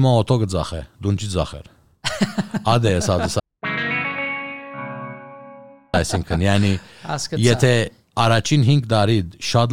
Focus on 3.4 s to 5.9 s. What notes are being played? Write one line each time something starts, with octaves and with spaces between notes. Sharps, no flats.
F#2 C#3 E3 G#3
A#3
B3
C#4
C#4
C#2 B2